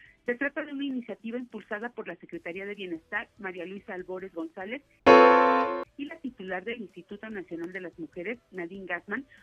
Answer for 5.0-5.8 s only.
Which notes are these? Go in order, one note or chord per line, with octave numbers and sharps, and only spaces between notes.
C4 F4 A4 B4 C#5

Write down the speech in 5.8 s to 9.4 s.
y la titular del Instituto Nacional de las Mujeres, Nadine Gassman,